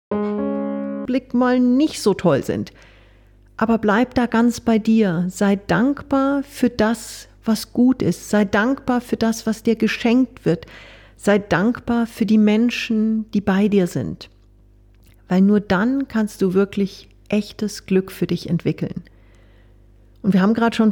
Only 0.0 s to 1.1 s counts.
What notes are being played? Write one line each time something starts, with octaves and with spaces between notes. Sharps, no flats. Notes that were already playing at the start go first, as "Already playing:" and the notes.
G#3
C#4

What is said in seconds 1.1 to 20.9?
Blick mal nicht so toll sind. Aber bleib da ganz bei dir. Sei dankbar für das, was gut ist. Sei dankbar für das, was dir geschenkt wird. Sei dankbar für die Menschen, die bei dir sind. Weil nur dann kannst du wirklich echtes Glück für dich entwickeln. Und wir haben gerade schon